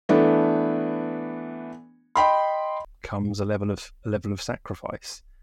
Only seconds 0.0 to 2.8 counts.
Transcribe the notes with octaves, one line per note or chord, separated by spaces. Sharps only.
E3 A3 B3 D4
D#5 G5 B5 C6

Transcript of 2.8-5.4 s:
comes a level of a level of sacrifice.